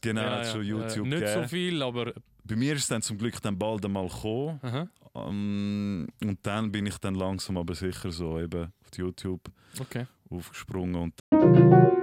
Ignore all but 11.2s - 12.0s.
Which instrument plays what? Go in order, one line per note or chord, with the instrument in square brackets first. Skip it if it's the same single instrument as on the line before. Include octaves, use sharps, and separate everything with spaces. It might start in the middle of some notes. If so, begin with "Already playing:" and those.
[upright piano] D#4
[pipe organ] C3 D#3 F#3 [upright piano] F4
[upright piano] F4
F#4